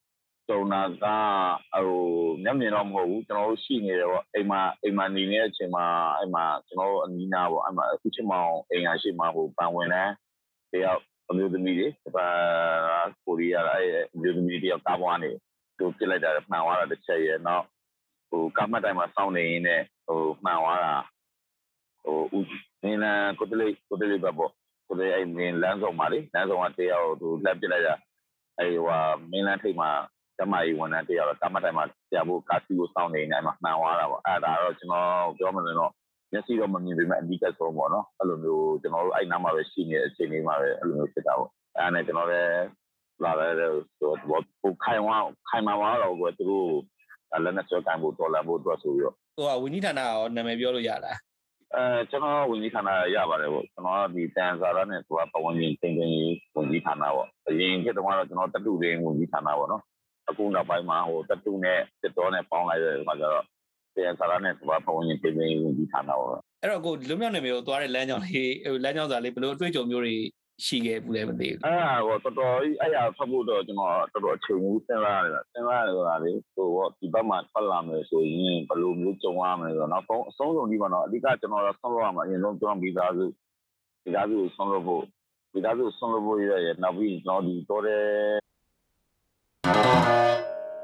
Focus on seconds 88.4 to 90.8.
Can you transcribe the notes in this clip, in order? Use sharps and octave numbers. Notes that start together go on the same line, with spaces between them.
F2
G#2
B2
E2
A#2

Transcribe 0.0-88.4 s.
စုံနာကဟိုမျက်မြင်တော့မဟုတ်ဘူးကျွန်တော်တို့ရှိနေတယ်ပေါ့အိမ်မှာအိမ်မှာနေနေတဲ့အချိန်မှာအဲ့မှာကျွန်တော်တို့အနီးနားပေါ့အဲ့မှာအခုချင်းမောင်အိမ်ရရှိမှာဟိုပန်ဝင်တယ်တယောက်အမျိုးသမီးတွေပါကိုရီးယားအဲ့အမျိုးသမီးတယောက်ကားပွားနေသူပြစ်လိုက်တာမှန်သွားတာတစ်ချက်ရဲ့နောက်ဟိုကားမတ်တိုင်းမှာစောင့်နေရင်းနဲ့ဟိုမှန်သွားတာဟိုဦးနင်းလန်ကိုတလေးကိုတလေးပဲပေါ့ကိုတလေးအဲ့မင်းလမ်းဆောင်ပါလေလမ်းဆောင်ကတယောက်သူလက်ပြစ်လိုက်တာအဲ့ဟိုမင်းလန်းထိပ်မှာကျမကြီးဝန်ထမ်းတယောက်တော့တမတ်တိုင်းမှာကြာဖို့ကာစီကိုစောင့်နေနေမှာမှန်သွားတာပေါ့အဲ့ဒါတော့ကျွန်တော်ပြောမလို့တော့မျက်စိတော့မမြင်ပေမဲ့အဓိကဆုံးပေါ့နော်အဲ့လိုမျိုးကျွန်တော်တို့အဲ့နားမှာပဲရှိနေတဲ့အချိန်လေးမှာပဲအဲ့လိုမျိုးဖြစ်တာပေါ့အဲ့ဒါနဲ့ကျွန်တော်လည်းလာရဲဆိုတော့ဟိုခိုင်ဝါခိုင်မာဝါတော့ကိုသူတို့လည်းနဲ့ဆွဲကန်ဖို့တော်လာဖို့အတွက်ဆိုပြီးတော့ဟိုကဝင်းကြီးဌာနရောနာမည်ပြောလို့ရလားအဲကျွန်တော်ဝင်ကြီးဌာနရပါတယ်ပေါ့ကျွန်တော်ဒီတန်စာရနဲ့သူကပဝင်ကြီးတင်တင်ဝင်ကြီးဌာနပေါ့အရင်ခေတ်တုန်းကတော့ကျွန်တော်တတူရင်းဝင်ကြီးဌာနပေါ့နော်အခုနောက်ပိုင်းမှာဟိုတတူနဲ့စစ်တော်နဲ့ပေါင်းလိုက်တဲ့အခါကျတော့ပြန်စားရနဲ့ဘာပုံရင်ပြင်ပြင်ဝင်ပြီးထားတာပေါ့အဲ့တော့ကိုလွတ်မြောက်နေမျိုးသွားတဲ့လမ်းကြောင်းလေးဟိုလမ်းကြောင်းစာလေးဘယ်လိုအတွေ့အကြုံမျိုးတွေရှိခဲ့ဘူးလဲမသိဘူးအဲ့ဒါဟိုတော်တော်ကြီးအဲ့ရဖတ်ဖို့တော့ကျွန်တော်တော်တော်အချိန်ကြီးစဉ်းစားရတယ်စဉ်းစားရတာလေဟိုဒီဘက်မှာထွက်လာမယ်ဆိုရင်ဘယ်လိုမျိုးကြုံရမလဲဆိုတော့နောက်ဆုံးအဆုံးစုံဒီမှာတော့အဓိကကျွန်တော်တော့ဆုံးလို့ရမှာအရင်ဆုံးကျွန်တော်မိသားစုမိသားစုကိုဆုံးလို့ဖို့မိသားစုဆုံးလို့ဖို့ရရနောက်ပြီးကျွန်တော်ဒီတော်တဲ့